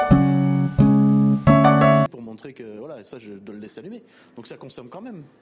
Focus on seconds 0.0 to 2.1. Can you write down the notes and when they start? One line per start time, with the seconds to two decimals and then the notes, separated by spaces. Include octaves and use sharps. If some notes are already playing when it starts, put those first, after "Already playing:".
Already playing: D5 F#5
0.11 C#3 F#3 C#4
0.78 C#3 G#3 C#4
1.47 D3 A3 C#4 C#5 E5
1.64 D5 F#5
1.81 C#5 E5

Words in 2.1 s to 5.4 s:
pour montrer que voilà, ça, je le laisser allumer. Donc ça consomme quand même.